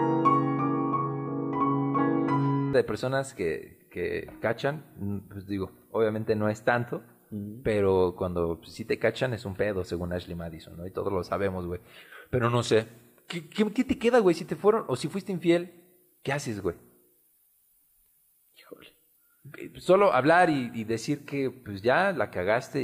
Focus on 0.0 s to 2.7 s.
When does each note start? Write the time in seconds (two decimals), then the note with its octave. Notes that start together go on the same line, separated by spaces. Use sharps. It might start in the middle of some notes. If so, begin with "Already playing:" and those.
Already playing: C#3 E3 A#3 C#4 A#5
0.25 C#3 C#6
0.58 E3 A#3 C#4 D6
0.92 C#3 C#6
1.26 E3 A#3 C#4
1.53 B5
1.60 C#3 C#6
1.94 E3 A#3 C#4 C#6
2.27 C#3 B5